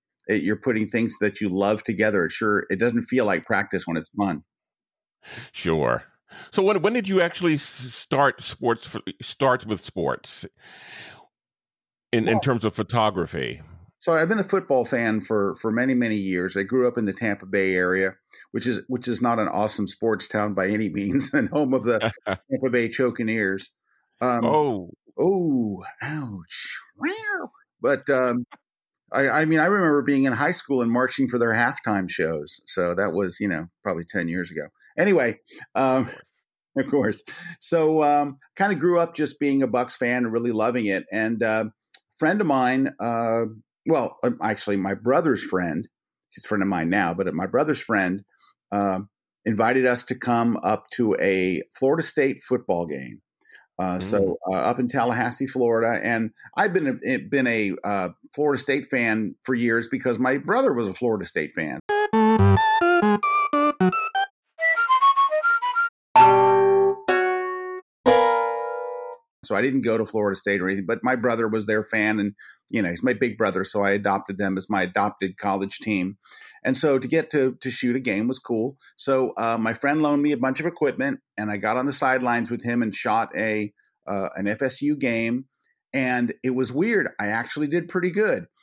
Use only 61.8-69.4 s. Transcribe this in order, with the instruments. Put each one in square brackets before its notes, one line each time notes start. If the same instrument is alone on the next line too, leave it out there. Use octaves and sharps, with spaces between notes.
[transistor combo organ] G#4
A3
G2
A5
F4
G#3
D6
D4
F#3
E6
G5
[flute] E5
F6
C6
C#6
C#6
D#5
F6
B5
F6
[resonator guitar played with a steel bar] B2 G3 G4 [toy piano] A5
[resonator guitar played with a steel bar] F#4 C#5
[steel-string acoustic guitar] A#4 B4 D5 F5 G#5 A#5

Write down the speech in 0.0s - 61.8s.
it, you're putting things that you love together. It sure, it doesn't feel like practice when it's fun. Sure. So when when did you actually start sports? Start with sports in well, in terms of photography. So I've been a football fan for for many many years. I grew up in the Tampa Bay area, which is which is not an awesome sports town by any means, and home of the Tampa Bay Chokeneers. Um, oh, oh, ouch! But um, I, I, mean, I remember being in high school and marching for their halftime shows. So that was, you know, probably 10 years ago. Anyway, um, of course. So um, kind of grew up just being a Bucs fan and really loving it. And uh, a friend of mine, uh, well, um, actually, my brother's friend, he's a friend of mine now, but my brother's friend uh, invited us to come up to a Florida State football game. Uh, mm. So uh, up in Tallahassee, Florida, and I've been a, been a uh, Florida State fan for years because my brother was a Florida State fan.